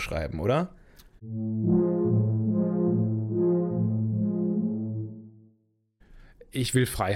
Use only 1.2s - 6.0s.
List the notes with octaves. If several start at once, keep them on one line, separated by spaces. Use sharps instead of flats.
A2
F3 G#3
A2
F3 G#3
A2
F3 G#3
A2
F3 G#3
A2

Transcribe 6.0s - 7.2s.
Ich will frei